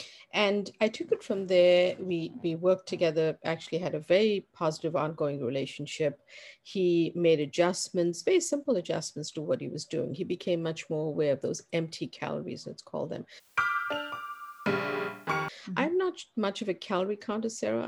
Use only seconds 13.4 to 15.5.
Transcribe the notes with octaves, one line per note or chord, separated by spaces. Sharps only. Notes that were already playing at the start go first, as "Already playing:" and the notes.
D6 E6 F6 G6 B6 D7
D4 F7
D6
A#1 C#3 G3
F2 D#3 G4 C#6 F6 C#7